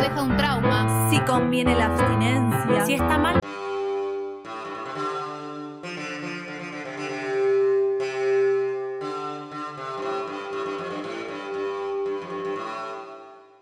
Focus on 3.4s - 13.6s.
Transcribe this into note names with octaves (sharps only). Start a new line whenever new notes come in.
G2
A2
G2
A2
C3
D3
F3
D3
F3
D3
F3
D3
C3
D3
C3
C3
D3
D3
C3
G2
A2
G2
A2
G2
F2
G2
A2
G2
G2
G2
F2
G2
G2
A2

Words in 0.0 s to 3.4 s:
deja un trauma, si conviene la abstinencia, Si está mal